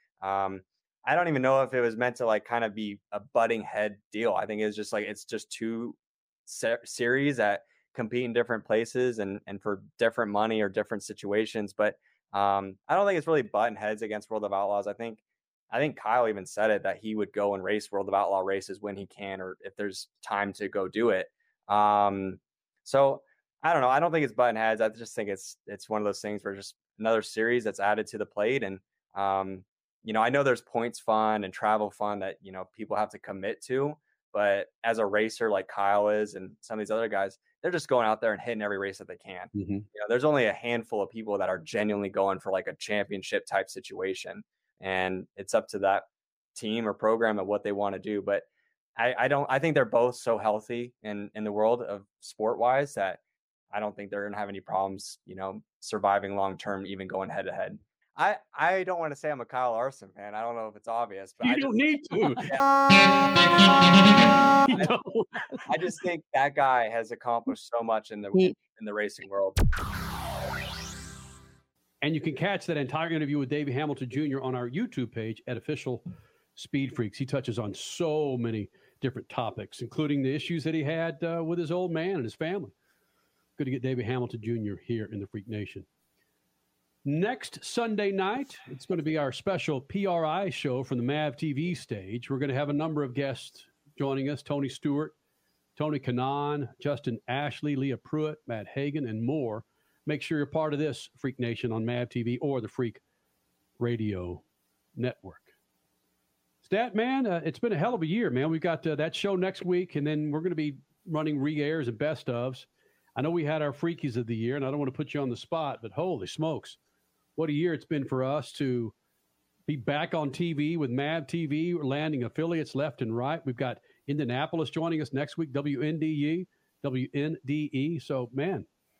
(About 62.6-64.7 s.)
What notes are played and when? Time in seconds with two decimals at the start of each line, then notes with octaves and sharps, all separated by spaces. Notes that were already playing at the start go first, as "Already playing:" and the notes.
Already playing: C#4
62.90 G3
63.36 F3 F4
63.52 F4
63.59 G3
63.67 C#4
63.82 F3
63.94 G3
64.05 G#3
64.18 A#2